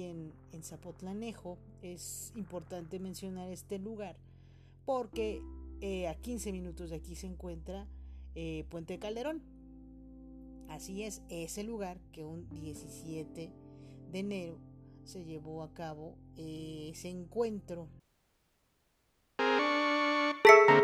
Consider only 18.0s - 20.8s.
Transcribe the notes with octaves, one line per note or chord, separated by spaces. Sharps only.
C4 G#4 A#4
D4 C#6
G#4 A4 E5 B6 C#7
D3 A#3 C4 A#5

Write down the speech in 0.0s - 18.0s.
en, Zapotlanejo, es importante mencionar este lugar porque eh, a 15 minutos de aquí se encuentra eh, Puente Calderón. Así es, ese lugar que un 17 de enero se llevó a cabo eh, ese encuentro